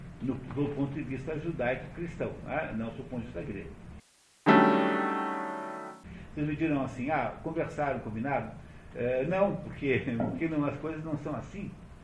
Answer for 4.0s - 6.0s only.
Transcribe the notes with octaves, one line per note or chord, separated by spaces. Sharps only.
D#3 F#3 G3 A3 C#4 D4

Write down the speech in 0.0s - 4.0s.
no, do ponto de vista judaico-cristão, né? não do ponto de vista grego.